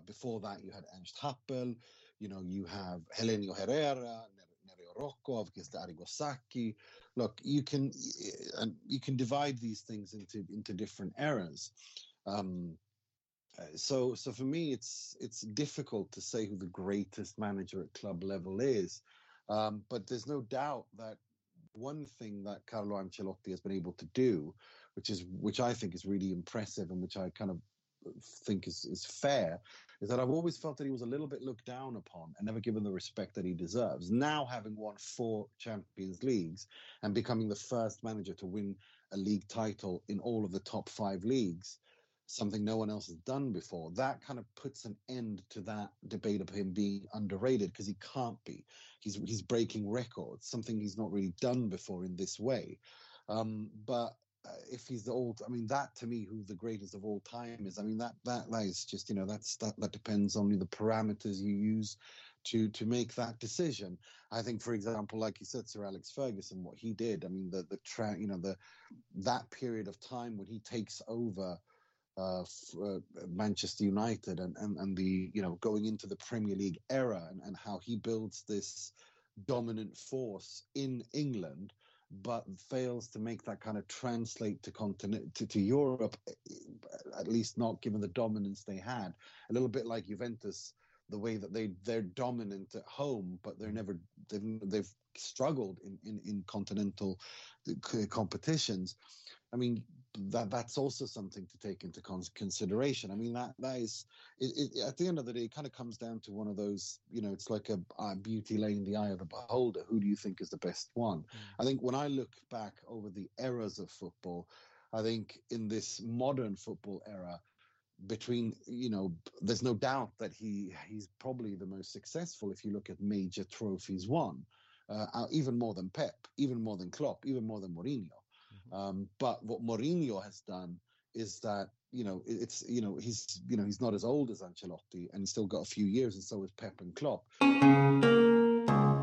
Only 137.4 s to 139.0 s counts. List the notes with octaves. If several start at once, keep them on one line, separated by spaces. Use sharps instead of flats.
C#4
C#3
A#3
C#2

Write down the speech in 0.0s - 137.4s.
Before that, you had Ernst Happel. You know, you have Helenio Herrera, Nereo Rocco, Sacchi. Look, you can and you can divide these things into into different eras. Um, uh, so so for me it's it's difficult to say who the greatest manager at club level is um, but there's no doubt that one thing that Carlo Ancelotti has been able to do which is which I think is really impressive and which I kind of think is, is fair is that I've always felt that he was a little bit looked down upon and never given the respect that he deserves. Now, having won four Champions Leagues and becoming the first manager to win a league title in all of the top five leagues, something no one else has done before. That kind of puts an end to that debate of him being underrated because he can't be. He's he's breaking records, something he's not really done before in this way. Um, but uh, if he's the old, I mean, that to me, who the greatest of all time is. I mean, that that that is just you know that's that that depends on the parameters you use to to make that decision. I think, for example, like you said, Sir Alex Ferguson, what he did. I mean, the the tra- you know the that period of time when he takes over uh, uh, Manchester United and, and, and the you know going into the Premier League era and, and how he builds this dominant force in England, but fails to make that kind of translate to continent to, to Europe, at least not given the dominance they had. A little bit like Juventus the way that they they're dominant at home, but they're never they've, they've struggled in, in, in continental competitions. I mean that that's also something to take into consideration. I mean that that is it, it, at the end of the day, it kind of comes down to one of those. You know, it's like a, a beauty lay in the eye of the beholder. Who do you think is the best one? Mm. I think when I look back over the eras of football. I think in this modern football era, between you know there's no doubt that he he's probably the most successful if you look at major trophies won uh, even more than Pep even more than Klopp even more than Mourinho. Mm-hmm. um, but what Mourinho has done is that you know it's you know he's you know he's not as old as Ancelotti and he's still got a few years and so is Pep and Klopp.